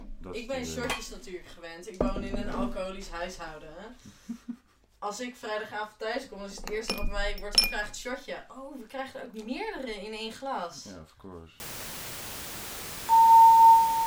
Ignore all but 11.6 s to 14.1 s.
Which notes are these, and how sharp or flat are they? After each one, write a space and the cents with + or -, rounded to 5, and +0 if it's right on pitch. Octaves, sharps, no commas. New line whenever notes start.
A#5 -45